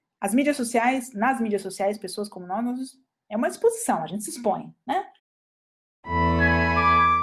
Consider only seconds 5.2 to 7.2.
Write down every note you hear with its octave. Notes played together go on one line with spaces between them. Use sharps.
E2 A3 B5
G#5
D6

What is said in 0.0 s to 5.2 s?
As mídias sociais, nas mídias sociais, pessoas como nós, nós- é uma exposição, a gente se expõe, né?